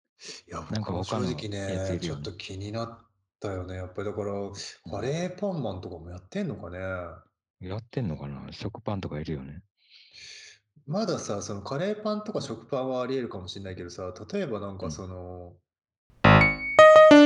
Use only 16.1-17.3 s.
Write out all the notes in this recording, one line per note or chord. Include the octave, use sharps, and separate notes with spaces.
G#1
C#7
D#5
D#5
D4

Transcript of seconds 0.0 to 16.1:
いや、なんか正直ね、ちょっと気になったよね。やっぱりだから、カレーパンマンとかもやってんのかね？やってんのかな？食パンとかいるよね。まださ、そのカレーパンとか食パンはあり得るかもしれないけどさ、例えばなんかその、